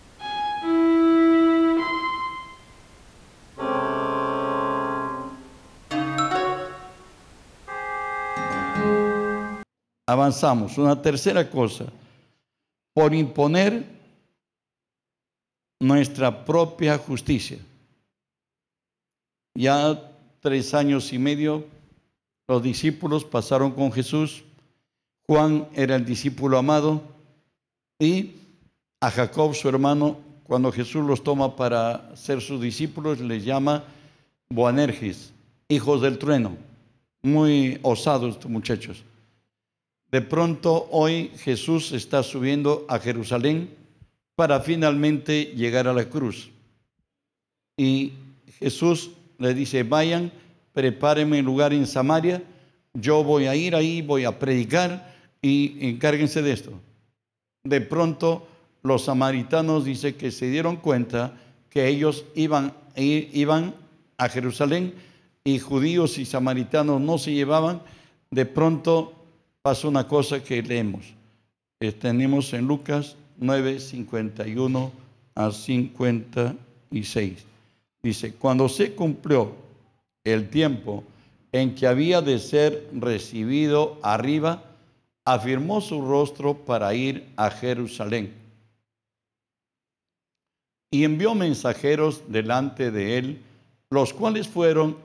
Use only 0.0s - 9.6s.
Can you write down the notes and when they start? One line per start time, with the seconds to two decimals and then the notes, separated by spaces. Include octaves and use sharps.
0.21 G#5
0.63 E4
1.79 C6
3.57 C3 G#3 C#4 A4 C6
5.91 C#3 D#4
6.18 E6
6.31 F#4 C#5
7.67 G4 G#4 C5
8.36 C4
8.50 A#3 C#4 D5
8.75 G#3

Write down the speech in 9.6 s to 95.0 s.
Avanzamos. Una tercera cosa, por imponer nuestra propia justicia. Ya tres años y medio los discípulos pasaron con Jesús Juan era el discípulo amado y a Jacob, su hermano, cuando Jesús los toma para ser sus discípulos, les llama Boanergis, hijos del trueno. Muy osados muchachos. De pronto hoy Jesús está subiendo a Jerusalén para finalmente llegar a la cruz. Y Jesús le dice, vayan, prepárenme lugar en Samaria, yo voy a ir ahí, voy a predicar y encárguense de esto. De pronto los samaritanos dice que se dieron cuenta que ellos iban, iban a Jerusalén y judíos y samaritanos no se llevaban. De pronto pasó una cosa que leemos. Eh, tenemos en Lucas 9, 51 a 56. Dice, cuando se cumplió el tiempo en que había de ser recibido arriba, afirmó su rostro para ir a Jerusalén. Y envió mensajeros delante de él, los cuales fueron